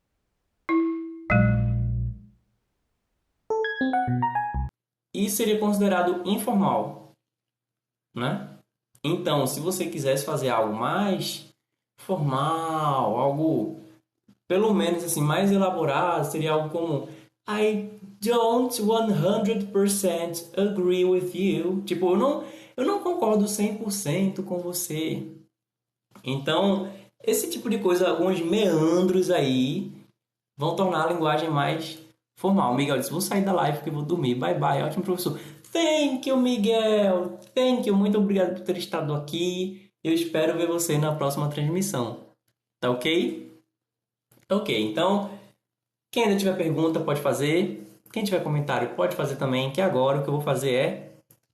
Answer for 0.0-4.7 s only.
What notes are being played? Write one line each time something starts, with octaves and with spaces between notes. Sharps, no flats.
E4
A#1 F#3 G#3
A4
G#6
C4
F#5
B2
A#5
G#5
C2